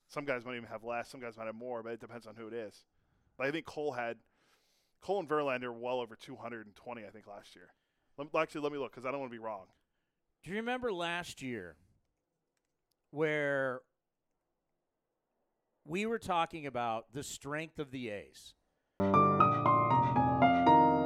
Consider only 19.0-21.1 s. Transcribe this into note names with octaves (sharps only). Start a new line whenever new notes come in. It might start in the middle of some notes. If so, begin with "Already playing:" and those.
Already playing: G2
D3 D6
A#1 D#6
A#1 C6
F1 A#5
F2 G#5
F2 F5
D#3 A#5